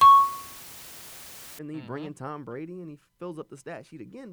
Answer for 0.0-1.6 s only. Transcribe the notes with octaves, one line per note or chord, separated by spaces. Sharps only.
C#6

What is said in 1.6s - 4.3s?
And then you bring in Tom Brady and he fills up the stat sheet again.